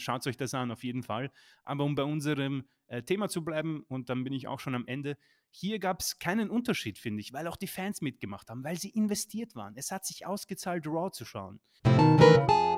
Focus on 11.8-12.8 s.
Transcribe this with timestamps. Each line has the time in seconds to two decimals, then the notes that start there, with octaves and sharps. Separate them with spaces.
11.85 A2 C3 F3 A3 C4 E4
11.99 B2 D#3 A5
12.18 D#3 E3 A3 D4 A#4 B4
12.35 C#3
12.49 F2 G#4 A5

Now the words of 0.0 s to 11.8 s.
Schaut euch das an, auf jeden Fall. Aber um bei unserem äh, Thema zu bleiben, und dann bin ich auch schon am Ende, hier gab es keinen Unterschied, finde ich, weil auch die Fans mitgemacht haben, weil sie investiert waren. Es hat sich ausgezahlt, Raw zu schauen.